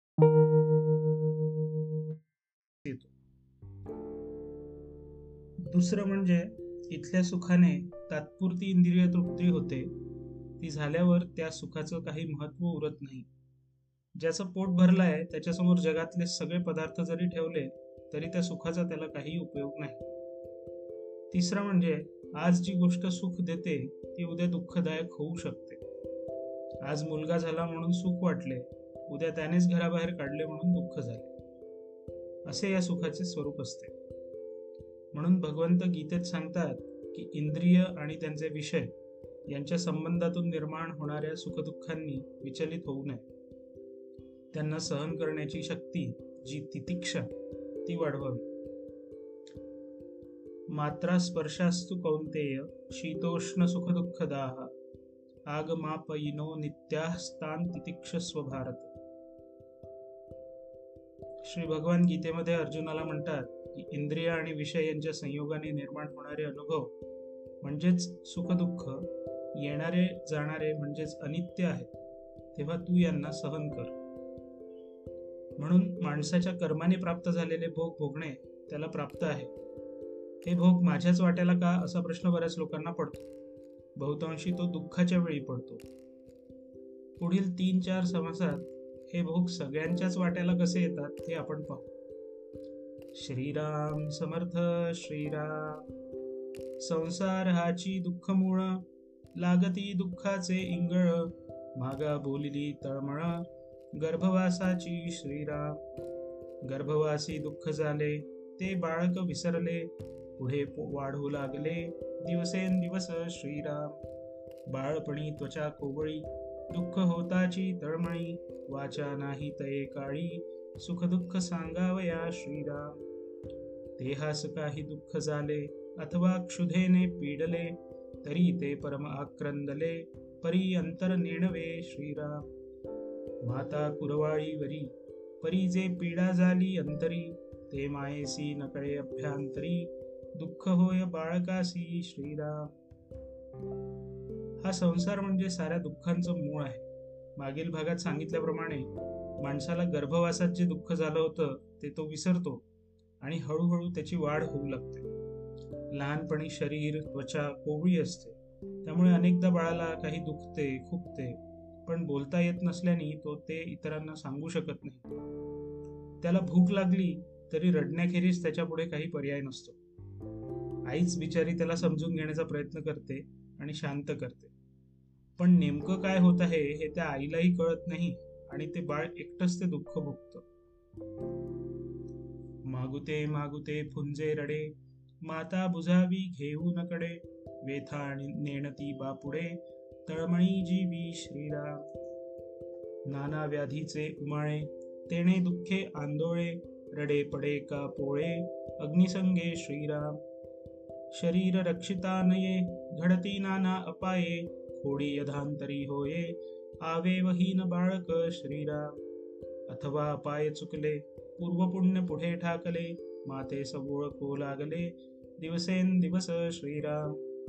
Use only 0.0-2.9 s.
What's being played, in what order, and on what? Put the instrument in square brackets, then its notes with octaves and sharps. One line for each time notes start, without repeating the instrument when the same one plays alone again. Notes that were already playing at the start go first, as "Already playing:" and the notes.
[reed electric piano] D#3 A#4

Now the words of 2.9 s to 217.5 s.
येतो. दुसरं म्हणजे इथल्या सुखाने तात्पुरती इंद्रिय तृप्ती होते. ती झाल्यावर त्या सुखाचं काही महत्त्व उरत नाही. ज्याचं पोट भरलं आहे त्याच्यासमोर जगातले सगळे पदार्थ जरी ठेवले तरी त्या सुखाचा त्याला काही उपयोग नाही. तिसरं म्हणजे आज जी गोष्ट सुख देते ती उद्या दुःखदायक होऊ शकते. आज मुलगा झाला म्हणून सुख वाटले उद्या त्यानेच घराबाहेर काढले म्हणून दुःख झाले. असे या सुखाचे स्वरूप असते. म्हणून भगवंत गीतेत सांगतात की इंद्रिय आणि त्यांचे विषय यांच्या संबंधातून निर्माण होणाऱ्या सुखदुःखांनी विचलित होऊ नये. त्यांना सहन करण्याची शक्ती जी तितिक्षा ती वाढवावी. मात्रा स्पर्शास्तु कौन्तेय शीतोष्ण सुखदुःखदाह आगमापयिनो नित्यास्तान तितिक्षस्व भारत। श्री भगवान गीतेमध्ये अर्जुनाला म्हणतात की इंद्रिय आणि विषय यांच्या संयोगाने निर्माण होणारे अनुभव म्हणजेच सुखदुःख येणारे जाणारे म्हणजेच अनित्य आहेत. तेव्हा तू यांना सहन कर. म्हणून माणसाच्या कर्माने प्राप्त झालेले भोग भोगणे त्याला प्राप्त आहे. हे भोग माझ्याच वाट्याला का असा प्रश्न बऱ्याच लोकांना पडतो? बहुतांशी तो दुःखाच्या वेळी पडतो. पुढील तीन चार समासात हे भोग सगळ्यांच्याच वाट्याला कसे येतात हे आपण पाहू. श्रीराम समर्थ श्रीराम. संसार हाची दुःख मूळ लागती दुःखाचे इंगळ. मागा बोलिली तळमळ गर्भवासाची श्रीराम. गर्भवासी दुःख झाले ते बाळक विसरले. पुढे वाढू लागले. दिवसेंदिवस श्रीराम. बाळपणी त्वचा कोवळी. दुःख होताची तळमळी. वाचा नाही तये काळी. सुख दुःख सांगावया श्रीराम. देहास काही दुःख झाले. अथवा क्षुधेने पीडले. तरी ते परम आक्रंदले. परी अंतर नेणवे श्रीराम. माता कुरवाळीवरी. परी जे पीडा झाली अंतरी. ते मायेसी नकळे अभ्यांतरी. दुःख होय बाळकासी श्रीराम. हा संसार म्हणजे साऱ्या दुःखांचं मूळ आहे. मागील भागात सांगितल्याप्रमाणे माणसाला गर्भवासात जे दुःख झालं होतं ते तो विसरतो आणि हळूहळू त्याची वाढ होऊ लागते. लहानपणी शरीर त्वचा कोवळी असते. त्यामुळे अनेकदा बाळाला काही दुखते खुपते पण बोलता येत नसल्याने तो ते इतरांना सांगू शकत नाही. त्याला भूक लागली तरी रडण्याखेरीज त्याच्या पुढे काही पर्याय नसतो. आईच बिचारी त्याला समजून घेण्याचा प्रयत्न करते आणि शांत करते. पण नेमकं काय होत आहे हे त्या आईलाही कळत नाही आणि ते बाळ एकटंच ते दुःख भोगत. मागुते मागुते फुंजे रडे माता बुजावी घेऊ नकडे वेथा आणि नेणती बापुडे तळमळी जीवी श्रीराम नाना व्याधीचे उमाळे तेणे दुःखे आंदोळे रडे पडे का पोळे अग्निसंगे श्रीराम. शरीर रक्षिता नये घडती नाना अपाये खोडी यधांतरी होये आवे वहीन बाळक श्रीरा. अथवा अपाय चुकले पूर्वपुण्य पुढे ठाकले माते सबोळ को लागले दिवसेन दिवस श्रीराम